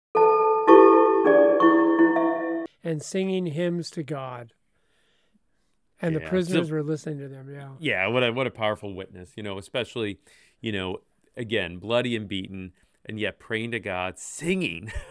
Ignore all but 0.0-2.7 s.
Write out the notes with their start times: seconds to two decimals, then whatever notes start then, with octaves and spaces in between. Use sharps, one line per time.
0.15 A4 A5
0.67 E4 F4 G4 A4 A5 C#6
1.24 D4 G#4 D5
1.60 E4 C#6
1.99 E4
2.16 E5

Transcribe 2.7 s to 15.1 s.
and singing hymns to God. And Yeah, the so- prisoners were listening to them, yeah. Yeah, what a what a powerful witness. You know, especially, you know, again, bloody and beaten, and yet praying to God, singing,